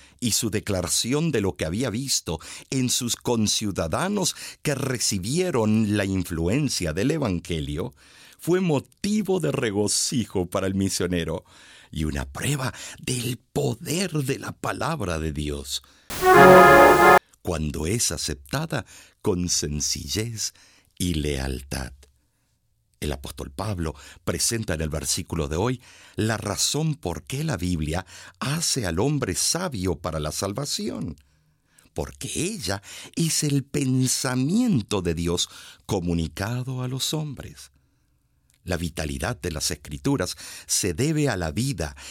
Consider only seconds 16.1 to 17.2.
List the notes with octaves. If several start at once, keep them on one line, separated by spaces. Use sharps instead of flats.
F#4
D2 C#3 F#3 F4 G#4
F4 G#4
D2 D3 F#3
D3 F#3 F4 G#4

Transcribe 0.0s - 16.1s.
y su declaración de lo que había visto en sus conciudadanos que recibieron la influencia del Evangelio fue motivo de regocijo para el misionero y una prueba del poder de la palabra de Dios